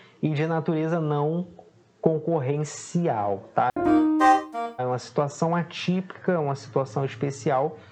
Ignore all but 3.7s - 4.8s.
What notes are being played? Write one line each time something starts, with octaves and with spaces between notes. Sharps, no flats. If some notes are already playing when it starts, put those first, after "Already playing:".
F4
A#3 D#4
G4 C5 D#5
A#3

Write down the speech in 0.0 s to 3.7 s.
e de natureza não concorrencial, tá?